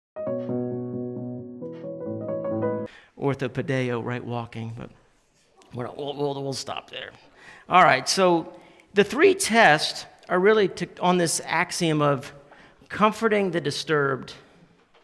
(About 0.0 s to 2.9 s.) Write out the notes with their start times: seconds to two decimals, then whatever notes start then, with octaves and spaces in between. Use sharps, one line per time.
0.16 D#5
0.27 B2 C#5
0.49 B2
0.71 B2
0.93 B2
1.16 B2
1.39 B2
1.61 E3 B4
1.84 E3 C#5
2.00 B4
2.06 A2 C#5
2.21 D#5
2.28 E3 C#5
2.44 C#5
2.51 A2
2.62 B4 D#5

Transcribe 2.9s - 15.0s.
orthopodeo, right walking, but we'll, we'll, we'll stop there. All right, so the three tests are really to, on this axiom of comforting the disturbed,